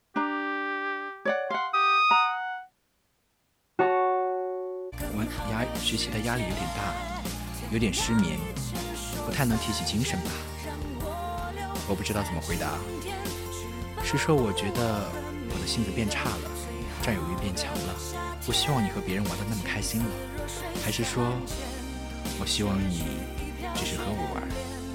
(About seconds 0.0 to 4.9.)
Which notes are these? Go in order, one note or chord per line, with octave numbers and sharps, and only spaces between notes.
D4 G4 A#5
C#5 D5 F#5
F5 F#5 C6
G4 D#6
F#5 A#5
F#4 C#5 A5 C#6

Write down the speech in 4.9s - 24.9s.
我压学习的压力有点大。有点失眠，不太能提起精神吧。我不知道怎么回答。是说我觉得我的性子变差了，占有欲变强了，不希望你和别人玩的那么开心了，还是说我希望你只是和我玩？